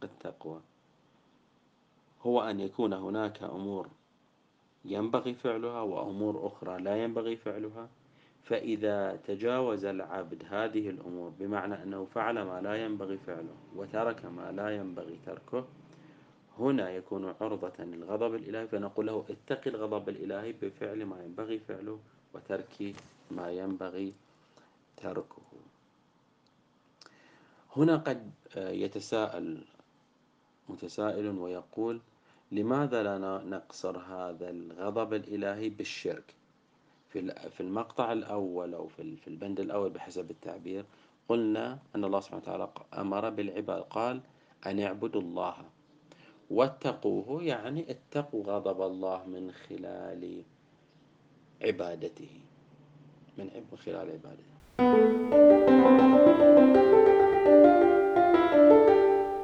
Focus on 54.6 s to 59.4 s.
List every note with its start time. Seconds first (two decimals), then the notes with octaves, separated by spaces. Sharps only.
54.79 B3
54.93 A3
55.32 D4
55.50 G4
55.67 C4
55.79 B3
55.85 C4
55.99 C4
56.13 D4
56.26 E4
56.40 D4
56.57 C4
56.74 G4
56.92 A4
57.06 G4
57.20 G4
57.33 G4
57.46 D4
57.64 F4
57.81 G4
58.16 F4
58.34 E4
58.52 D4
58.70 A4
58.87 G4